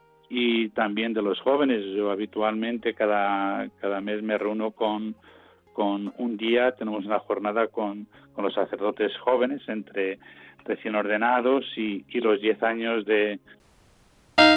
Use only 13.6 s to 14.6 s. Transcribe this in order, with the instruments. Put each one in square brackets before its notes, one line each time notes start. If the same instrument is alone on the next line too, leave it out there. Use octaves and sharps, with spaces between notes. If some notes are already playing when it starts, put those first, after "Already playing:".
[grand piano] D#4 [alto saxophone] F5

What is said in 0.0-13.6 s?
y también de los jóvenes. Yo habitualmente cada, cada mes me reúno con, con un día, tenemos una jornada con, con los sacerdotes jóvenes entre recién ordenados y, los 10 años de,